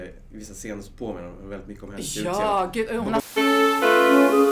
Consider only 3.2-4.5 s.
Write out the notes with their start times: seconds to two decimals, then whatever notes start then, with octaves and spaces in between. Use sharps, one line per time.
3.36 C#4 A4
3.81 A3 F4 B4
4.09 C#4
4.31 G#4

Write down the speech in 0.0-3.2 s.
I vissa scener så påminner hon väldigt mycket om hennes Ja, gud, hon har går